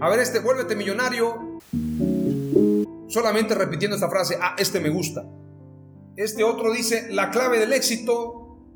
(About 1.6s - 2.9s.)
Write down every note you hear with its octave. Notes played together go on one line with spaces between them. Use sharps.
D#2
D#3 F#3 A3 C#4
C#3
G#3 D#4